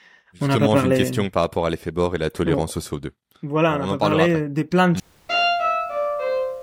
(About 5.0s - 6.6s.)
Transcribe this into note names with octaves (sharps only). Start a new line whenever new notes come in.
F5
E5
D5
C5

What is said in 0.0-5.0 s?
Justement, j'ai une question par rapport à l'effet Bohr et la tolérance au CO2. Voilà, on pas parlé des plein de hmm.